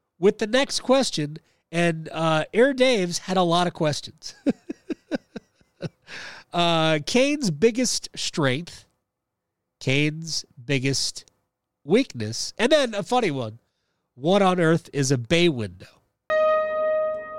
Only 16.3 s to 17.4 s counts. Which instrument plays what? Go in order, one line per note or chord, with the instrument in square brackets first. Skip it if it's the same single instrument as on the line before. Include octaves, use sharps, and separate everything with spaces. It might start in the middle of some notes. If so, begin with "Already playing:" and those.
Already playing: [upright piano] D#5